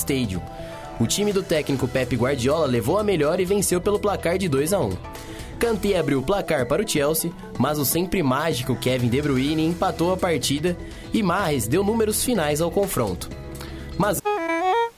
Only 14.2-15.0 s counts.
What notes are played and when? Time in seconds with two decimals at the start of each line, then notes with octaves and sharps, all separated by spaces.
14.25 G#4
14.38 E4
14.48 E4
14.62 F#4
14.73 A#4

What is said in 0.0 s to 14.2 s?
Stadium. O time do técnico Pep Guardiola levou a melhor e venceu pelo placar de 2 a 1. Kanté abriu o placar para o Chelsea, mas o sempre mágico Kevin De Bruyne empatou a partida e Mahrez deu números finais ao confronto. Mas